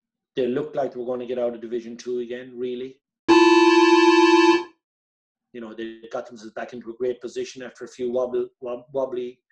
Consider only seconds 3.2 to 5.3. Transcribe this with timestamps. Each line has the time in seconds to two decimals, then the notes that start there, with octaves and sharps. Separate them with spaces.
3.29 E4 F4 A5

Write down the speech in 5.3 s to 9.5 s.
you know, they got themselves back into a great position after a few wobble, wobbly